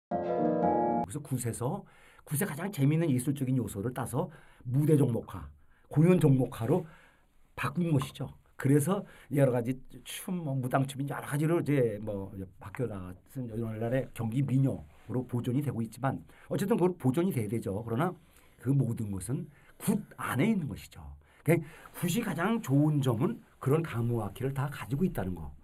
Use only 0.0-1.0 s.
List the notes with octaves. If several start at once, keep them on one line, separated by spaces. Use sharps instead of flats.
F2 D5 F5
B4 D#5
D#3 A#3
A#4 D5
F2 F5 G#5
A#3